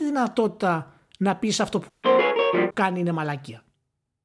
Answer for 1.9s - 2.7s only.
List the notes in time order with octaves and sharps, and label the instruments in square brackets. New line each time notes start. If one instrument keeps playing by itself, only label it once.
[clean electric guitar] F2 A#3 C5
G#4 B4 C#5
A#4 C#5
F3 G3 A#3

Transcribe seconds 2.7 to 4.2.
κάνει είναι μαλακία.